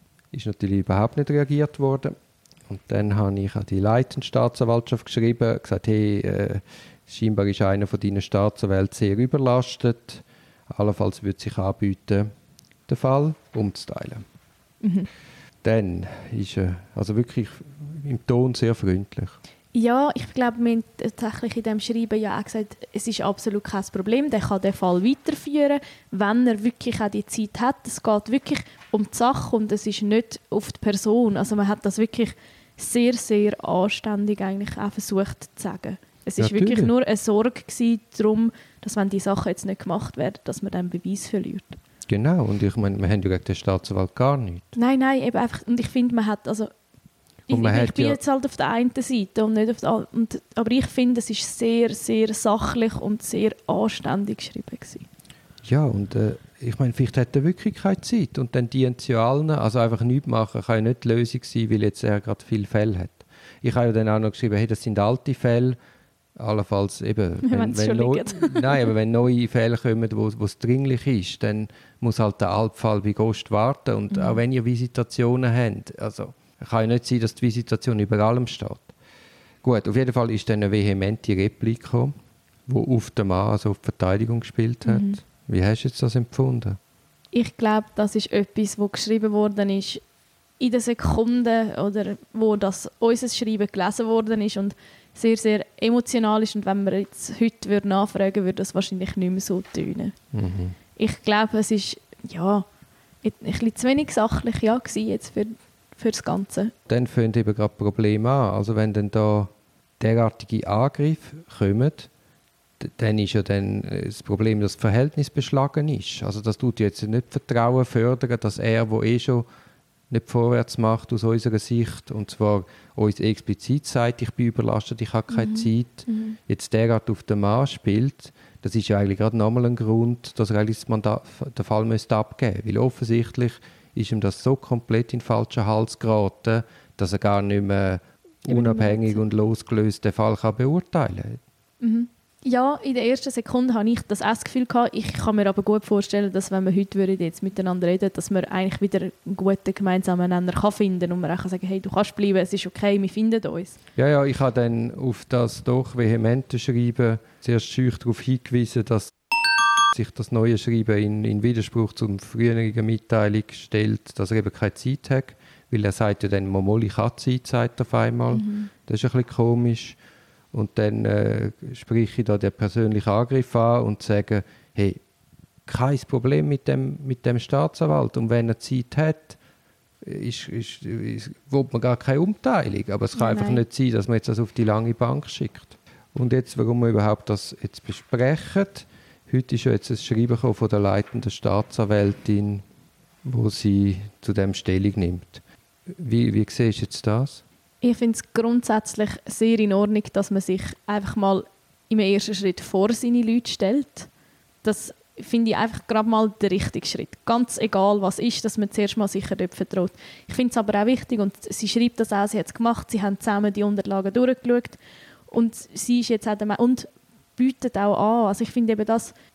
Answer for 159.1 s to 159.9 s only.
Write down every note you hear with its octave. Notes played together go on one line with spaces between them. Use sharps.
A#5
G6
D6
D6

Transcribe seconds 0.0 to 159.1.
Ist natürlich überhaupt nicht reagiert worden. Und dann habe ich an die leitende Staatsanwaltschaft geschrieben, gesagt, hey, äh, scheinbar ist einer von deinen Staatsanwälten sehr überlastet. Allenfalls würde sich anbieten, den Fall umzuteilen. Mhm. Dann ist er also wirklich im Ton sehr freundlich. Ja, ich glaube, wir haben tatsächlich in diesem Schreiben ja auch gesagt, es ist absolut kein Problem, der kann den Fall weiterführen, wenn er wirklich auch die Zeit hat. Es geht wirklich um die Sache und es ist nicht auf die Person. Also man hat das wirklich sehr, sehr anständig eigentlich auch versucht zu sagen. Es ist Natürlich. wirklich nur eine Sorge gewesen, darum, dass wenn die Sachen jetzt nicht gemacht werden, dass man dann Beweis verliert. Genau, und ich meine, wir haben ja gegen den Staatsanwalt gar nichts. Nein, nein, eben einfach, und ich finde, man hat, also, ich, ich, bin ja- jetzt halt auf der einen Seite und nicht auf der anderen, und, aber ich finde, es ist sehr, sehr sachlich und sehr anständig geschrieben gewesen. Ja, und äh, ich meine, vielleicht hat er wirklich keine Zeit und dann dient es ja allen. Also einfach nichts machen kann ja nicht die Lösung sein, weil jetzt er gerade viele Fälle hat. Ich habe ja dann auch noch geschrieben, hey, das sind alte Fälle, allenfalls eben, Wenn schon neu, nein, aber wenn neue Fälle kommen, wo wo es dringlich ist, dann muss halt der Altfall bei Ghost warten und Mhm. auch wenn ihr Visitationen habt, also kann ja nicht sein, dass die Visitation über allem steht. Gut, auf jeden Fall ist dann eine vehemente Replik gekommen, die auf den Mann, also auf die Verteidigung gespielt hat. Mhm. Wie hast du jetzt das empfunden? Ich glaube, das ist etwas, wo geschrieben worden ist in der Sekunde oder wo das unser Schreiben gelesen worden ist und sehr, sehr emotional ist und wenn wir jetzt heute würden nachfragen, würde das wahrscheinlich nicht mehr so tönen. Mhm. Ich glaube, es ist ja ein bisschen zu wenig sachlich ja, jetzt für, für das Ganze. Dann fangen eben gerade Probleme an. Also wenn dann da derartige Angriffe kommen, dann ist ja dann äh, das Problem, dass das Verhältnis beschlagen ist. Also das tut jetzt nicht Vertrauen fördern, dass er, wo eh schon nicht vorwärts macht aus unserer Sicht, und zwar uns explizit sagt, ich bin überlastet, ich habe keine Zeit, jetzt derart auf den Mann spielt, das ist ja eigentlich gerade nochmal ein Grund, dass er eigentlich das Mandat, den Fall müsste abgeben müsste. Weil offensichtlich ist ihm das so komplett in den falschen Hals geraten, dass er gar nicht mehr unabhängig und losgelöst den Fall kann beurteilen kann. Ja, in der ersten Sekunde hatte ich das auch das Gefühl. Gehabt. Ich kann mir aber gut vorstellen, dass wenn wir heute würden jetzt miteinander reden dass man eigentlich wieder einen guten gemeinsamen Nenner kann finden und man auch kann sagen hey, du kannst bleiben, es ist okay, wir finden uns. Ja, ja, ich habe dann auf das doch vehemente Schreiben zuerst schüch darauf hingewiesen, dass